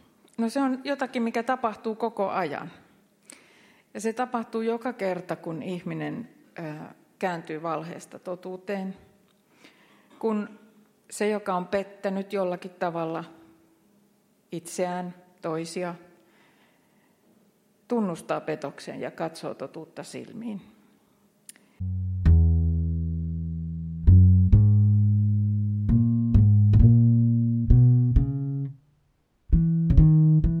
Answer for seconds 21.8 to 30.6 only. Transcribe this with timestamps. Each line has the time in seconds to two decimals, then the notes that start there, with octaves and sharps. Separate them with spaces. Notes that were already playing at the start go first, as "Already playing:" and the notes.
Already playing: F#2
22.26 E2
24.07 F#2
24.52 G#2
25.89 A#2
26.34 G#2
26.73 B2
26.80 A#2
27.70 B2
28.16 C#3
29.53 E3
29.90 C#3
29.97 D#3
30.44 E3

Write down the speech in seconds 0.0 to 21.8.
No se on jotakin, mikä tapahtuu koko ajan. Ja se tapahtuu joka kerta, kun ihminen kääntyy valheesta totuuteen. Kun se, joka on pettänyt jollakin tavalla itseään, toisia, tunnustaa petoksen ja katsoo totuutta silmiin.